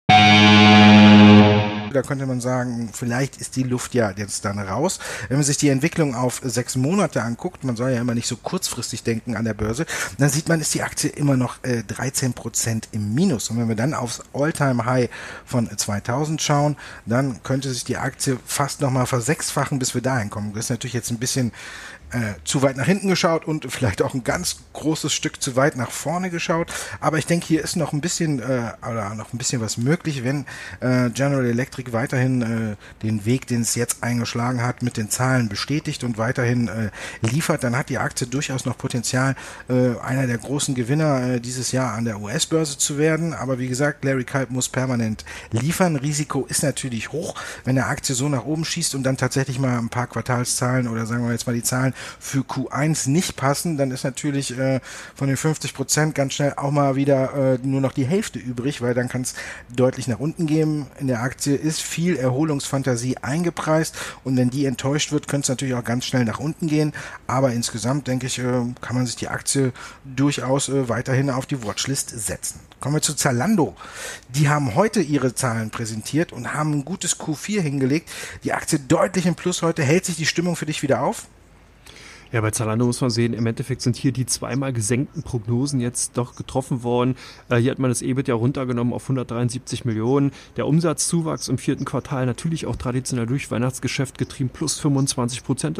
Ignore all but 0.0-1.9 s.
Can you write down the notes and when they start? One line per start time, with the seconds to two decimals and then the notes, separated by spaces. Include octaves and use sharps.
0.09 G#2 F#5